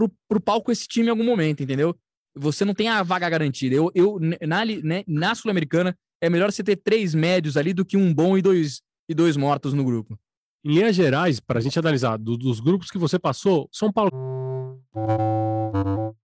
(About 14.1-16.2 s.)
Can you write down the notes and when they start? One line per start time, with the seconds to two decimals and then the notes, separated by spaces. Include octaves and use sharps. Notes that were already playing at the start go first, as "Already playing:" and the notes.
Already playing: C3
14.96 A2
15.07 A2
15.18 A2
15.73 G2
15.84 G2
15.97 A2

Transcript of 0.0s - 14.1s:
pro palco esse time em algum momento, entendeu? Você não tem a vaga garantida. Eu, eu na, né, na Sul-Americana é melhor você ter três médios ali do que um bom e dois, e dois mortos no grupo. Em linhas gerais, para a gente analisar, do, dos grupos que você passou, São Paulo